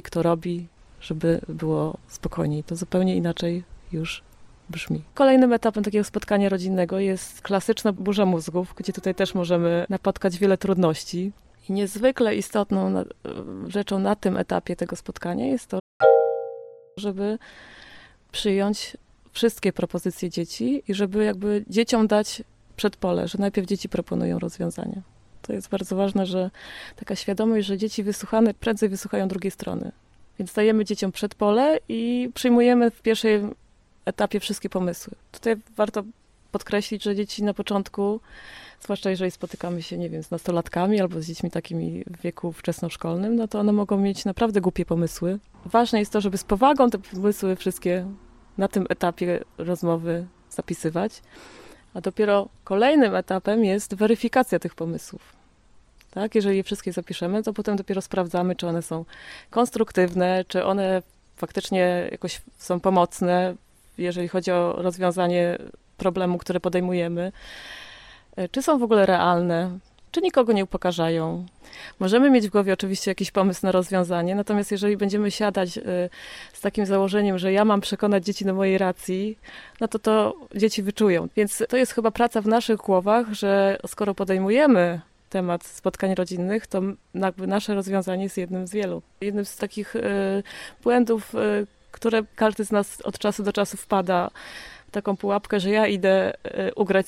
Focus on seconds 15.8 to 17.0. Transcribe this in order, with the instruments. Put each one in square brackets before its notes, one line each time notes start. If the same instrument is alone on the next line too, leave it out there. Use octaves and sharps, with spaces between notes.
[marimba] A#4 C5 D#5 G5 F6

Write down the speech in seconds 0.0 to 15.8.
kto robi, żeby było spokojniej. To zupełnie inaczej już brzmi. Kolejnym etapem takiego spotkania rodzinnego jest klasyczna burza mózgów, gdzie tutaj też możemy napotkać wiele trudności. I niezwykle istotną rzeczą na tym etapie tego spotkania jest to,